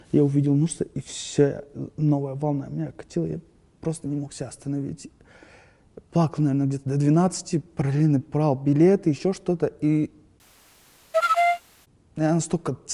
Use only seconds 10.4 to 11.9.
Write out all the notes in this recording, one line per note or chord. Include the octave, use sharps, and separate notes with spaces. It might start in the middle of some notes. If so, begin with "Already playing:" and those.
E5
F6
E6
F5